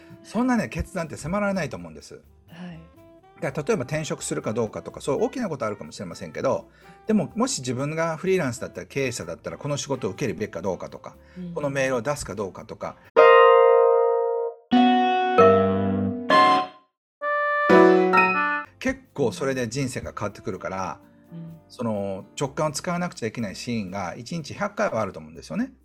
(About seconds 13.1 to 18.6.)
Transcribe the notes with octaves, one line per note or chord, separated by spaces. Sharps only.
A#4 C5 D#5 F5
B3 C#4 F#4 F5
G2 A#4 E5
C#4 D#4 F#4 D#5 C6
D5
F#3 E4 B4
A#5 E6 D#7
D4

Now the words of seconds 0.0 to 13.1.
そんなね、決断って迫られないと思うんです。はいだから例えば転職するかどうかとかそういう大きなことあるかもしれませんけどでももし自分がフリーランスだったら経営者だったらこの仕事を受けるべきかどうかとかうんこのメールを出すかどうかとか